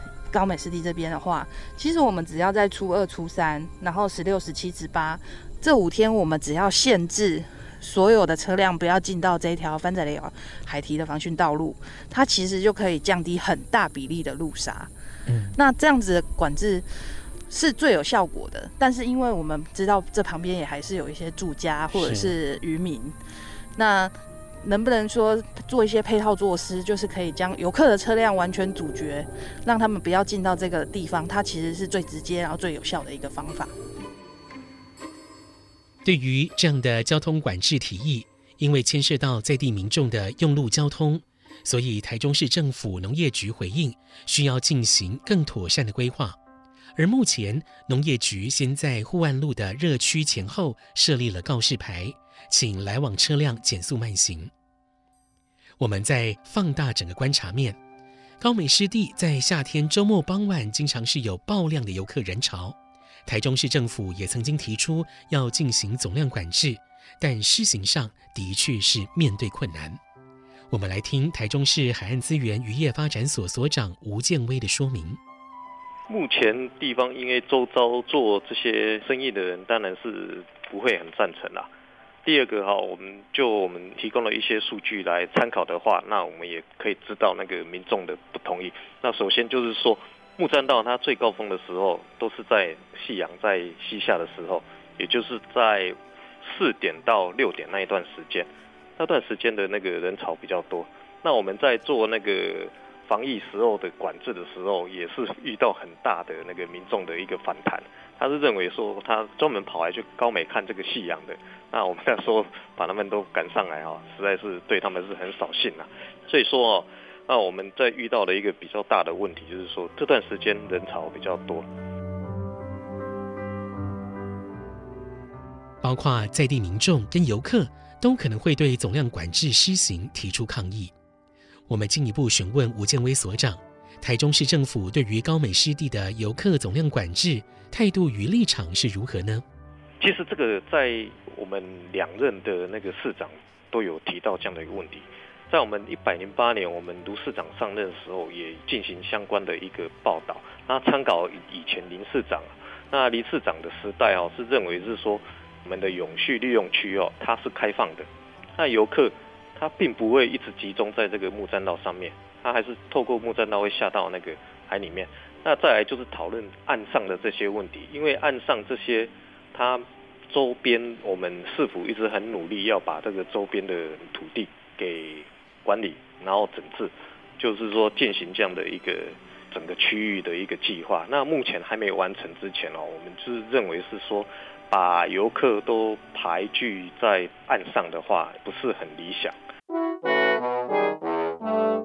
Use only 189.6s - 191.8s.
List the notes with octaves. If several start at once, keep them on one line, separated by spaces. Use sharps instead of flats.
E4 F#4
E3 A3 C#4 F#4 B4
B2
F#2 D#3 G3 G#4
E2
G2 A3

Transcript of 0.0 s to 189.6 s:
高美湿地这边的话，其实我们只要在初二、初三，然后十六、十七、十八这五天，我们只要限制所有的车辆不要进到这一条番仔寮海堤的防汛道路，它其实就可以降低很大比例的路杀。嗯，那这样子的管制。是最有效果的，但是因为我们知道这旁边也还是有一些住家或者是渔民，那能不能说做一些配套措施，就是可以将游客的车辆完全阻绝，让他们不要进到这个地方？它其实是最直接然后最有效的一个方法。对于这样的交通管制提议，因为牵涉到在地民众的用路交通，所以台中市政府农业局回应，需要进行更妥善的规划。而目前，农业局先在护岸路的热区前后设立了告示牌，请来往车辆减速慢行。我们再放大整个观察面，高美湿地在夏天周末傍晚经常是有爆量的游客人潮。台中市政府也曾经提出要进行总量管制，但施行上的确是面对困难。我们来听台中市海岸资源渔业发展所所长吴建威的说明。目前地方因为周遭做这些生意的人当然是不会很赞成啦。第二个哈，我们就我们提供了一些数据来参考的话，那我们也可以知道那个民众的不同意。那首先就是说，木栈道它最高峰的时候都是在夕阳在西下的时候，也就是在四点到六点那一段时间，那段时间的那个人潮比较多。那我们在做那个。防疫时候的管制的时候，也是遇到很大的那个民众的一个反弹。他是认为说，他专门跑来去高美看这个夕阳的。那 我们在说把他们都赶上来哈， 实在是对他们是很扫兴呐。所以说哦，那我们在遇到了一个比较大的问题，就是说这段时间人潮比较多，包括在地民众跟游客都可能会对总量管制施行提出抗议。我们进一步询问吴建威所长，台中市政府对于高美湿地的游客总量管制态度与立场是如何呢？其实这个在我们两任的那个市长都有提到这样的一个问题，在我们一百零八年我们卢市长上任的时候也进行相关的一个报道，那参考以前林市长，那林市长的时代哦是认为是说我们的永续利用区哦它是开放的，那游客。他并不会一直集中在这个木栈道上面，他还是透过木栈道会下到那个海里面。那再来就是讨论岸上的这些问题，因为岸上这些它周边，我们市府一直很努力要把这个周边的土地给管理，然后整治，就是说进行这样的一个整个区域的一个计划。那目前还没有完成之前哦，我们是认为是说。把游客都排聚在岸上的话，不是很理想。